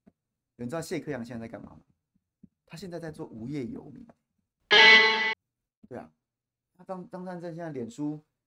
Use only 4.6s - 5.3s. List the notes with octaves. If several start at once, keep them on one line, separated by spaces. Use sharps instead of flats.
G#3
A3